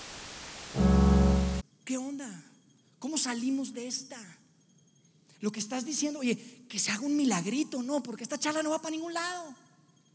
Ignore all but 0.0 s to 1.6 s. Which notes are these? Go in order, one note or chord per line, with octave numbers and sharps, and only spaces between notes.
C#2 F#3